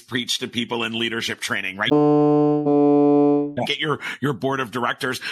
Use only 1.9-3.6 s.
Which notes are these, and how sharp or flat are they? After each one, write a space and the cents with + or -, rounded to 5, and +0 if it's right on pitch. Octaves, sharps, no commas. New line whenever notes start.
D3 +20
D3 -25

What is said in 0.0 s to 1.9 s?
preach to people in leadership training, right?